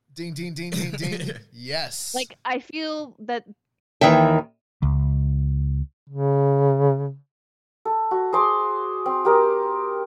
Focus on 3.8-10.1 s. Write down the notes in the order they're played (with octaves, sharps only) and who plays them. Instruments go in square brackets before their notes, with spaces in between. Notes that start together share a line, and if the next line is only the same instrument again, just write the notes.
[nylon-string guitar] D#2 D#3 E3 E5 G5
[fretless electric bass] C#2
[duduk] C#3
[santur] A4
F#4
G#4 C5 C6 D6
C4
G4 A#4 D#5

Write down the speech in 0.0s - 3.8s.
Ding, ding, ding, ding, ding. yes. Like I feel that